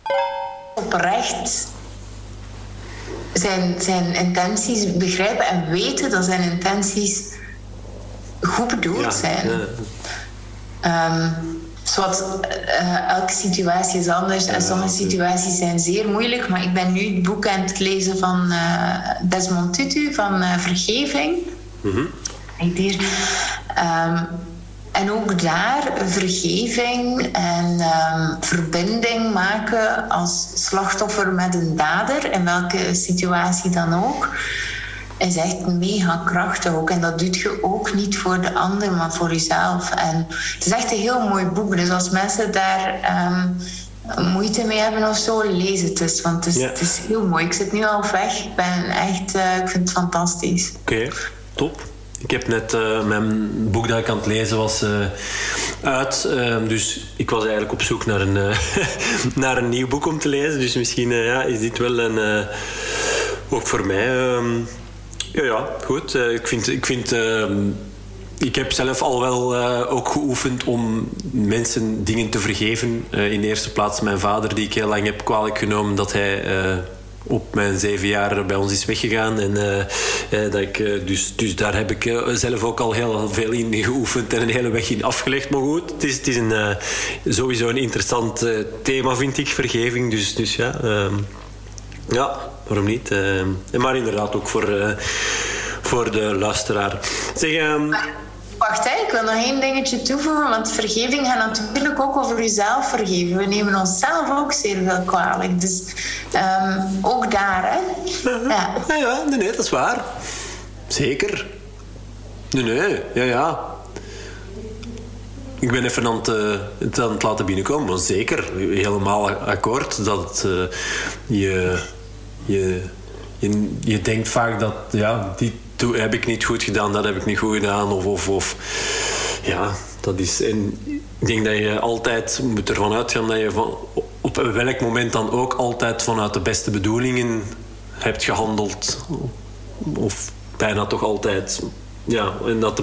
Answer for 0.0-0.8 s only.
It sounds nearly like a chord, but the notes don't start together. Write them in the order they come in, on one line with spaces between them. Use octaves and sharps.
A5 C#5 G5 A#5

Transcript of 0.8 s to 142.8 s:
oprecht zijn, zijn intenties begrijpen en weten dat zijn intenties goed bedoeld zijn. Um, zoals, uh, elke situatie is anders en sommige situaties zijn zeer moeilijk. Maar ik ben nu het boek aan het lezen van uh, Desmond Tutu van uh, Vergeving. Mm um, en ook daar vergeving en um, verbinding maken als slachtoffer met een dader, in welke situatie dan ook is echt mega krachtig ook. En dat doet je ook niet voor de ander, maar voor jezelf. En het is echt een heel mooi boek. Dus als mensen daar um, moeite mee hebben of zo, lees het dus. Want het is, het is heel mooi. Ik zit nu al weg. Ik ben echt, uh, ik vind het fantastisch. Oké, top. Ik heb net uh, mijn boek dat ik aan het lezen was uh, uit. Uh, dus ik was eigenlijk op zoek naar een, naar een nieuw boek om te lezen. Dus misschien ja, is dit wel een. ook voor mij ehm, ja, ja goed. Uh, ik vind... Ik vind uh, ik heb zelf al wel uh, ook geoefend om mensen dingen te vergeven. Uh, in de eerste plaats mijn vader, die ik heel lang heb kwalijk genomen dat hij op mijn zeven jaar bij ons is weggegaan. En, dat ik, dus, dus daar heb ik zelf ook al heel veel in geoefend en een hele weg in afgelegd. Maar goed, het is, het is een, sowieso een interessant thema, vind ik, vergeving. Dus, dus ja, ehm, ja, waarom niet? Uh, maar inderdaad ook voor, uh, voor de luisteraar. Zeg, um... Wacht, hè, ik wil nog één dingetje toevoegen. Want vergeving gaat natuurlijk ook over jezelf vergeven. We nemen onszelf ook zeer veel kwalijk. Dus um, ook daar, hè. Ja. ja, ja, nee, nee, dat is waar. Zeker. Nee, nee, ja, ja. Ik ben even aan het, uh, het, aan het laten binnenkomen. Maar zeker, helemaal akkoord dat uh, je je, je, denkt vaak dat, ja, die heb ik niet goed gedaan, dat heb ik niet goed gedaan. Of, of, of ja, dat is. En ik denk dat je altijd moet ervan uitgaan dat je van, op welk moment dan ook altijd vanuit de beste bedoelingen hebt gehandeld. Of bijna toch altijd. Ja, en dat de